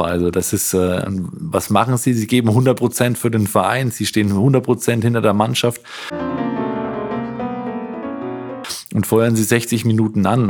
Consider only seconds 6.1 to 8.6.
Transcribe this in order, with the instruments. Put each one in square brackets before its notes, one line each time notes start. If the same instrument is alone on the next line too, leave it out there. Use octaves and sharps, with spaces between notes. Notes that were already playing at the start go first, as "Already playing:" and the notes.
Already playing: [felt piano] E2 F3 [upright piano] D4
[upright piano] C4
[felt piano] C#3
[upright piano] A#3
[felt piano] B2 [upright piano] A3
[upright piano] A3
[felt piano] C#2
[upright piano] G#3
[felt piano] C3 [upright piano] A#3
[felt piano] G3 [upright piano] B3
[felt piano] A3 [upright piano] A#3
[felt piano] E4
[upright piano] C#4
[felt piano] B2
C4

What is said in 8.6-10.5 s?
und feuern sie 60 Minuten an.